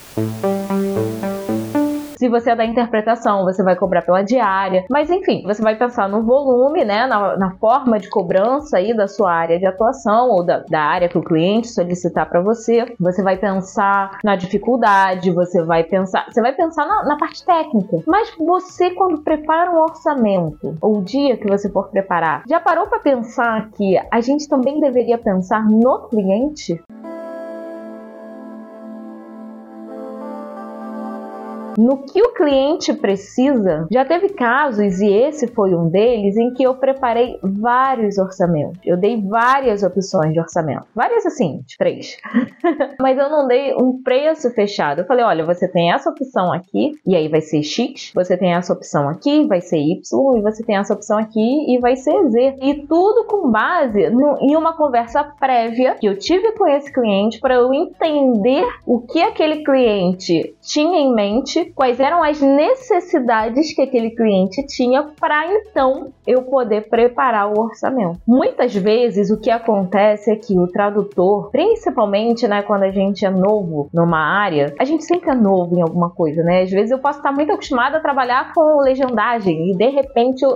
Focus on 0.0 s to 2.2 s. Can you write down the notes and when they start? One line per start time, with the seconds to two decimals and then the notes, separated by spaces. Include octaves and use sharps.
0.17 A2
0.43 G3
0.70 G3
0.96 A2
1.23 G3
1.49 A2
1.75 D4